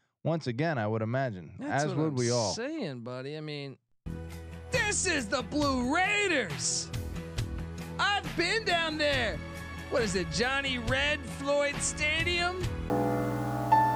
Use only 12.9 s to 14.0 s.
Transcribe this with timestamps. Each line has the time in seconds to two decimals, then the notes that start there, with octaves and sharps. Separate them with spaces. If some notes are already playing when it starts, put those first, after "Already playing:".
Already playing: B1 B2 G#3 B3 D4
13.72 A5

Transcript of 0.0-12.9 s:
once again. I would imagine, That's as would I'm we all. Saying, buddy. I mean, this is the Blue Raiders. I've been down there. What is it, Johnny Red Floyd Stadium?